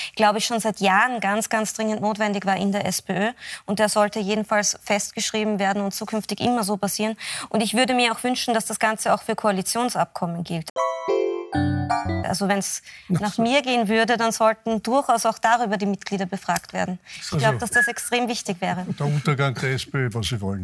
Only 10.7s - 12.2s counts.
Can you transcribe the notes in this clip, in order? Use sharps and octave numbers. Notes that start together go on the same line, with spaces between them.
C5 E5 B5 C#6
F4 G4 A4 C5
F#2 C3 D4 F#5 G5
F5 F#5 G#5 A#5 D6
F#2 E4